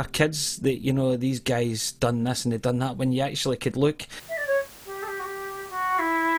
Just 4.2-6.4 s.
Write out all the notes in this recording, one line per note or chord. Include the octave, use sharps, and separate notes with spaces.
E5
D5
C#5
G4
A4
G4
F#4
G4
F#4
E4